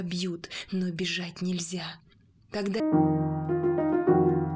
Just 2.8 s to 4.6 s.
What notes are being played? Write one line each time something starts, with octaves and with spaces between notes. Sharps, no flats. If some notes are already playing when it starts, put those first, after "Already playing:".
Already playing: D#4
F2 D#3
F4
F4
D#4
F4
F2 D#3 F#4
F4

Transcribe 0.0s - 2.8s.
бьют, но бежать нельзя. Когда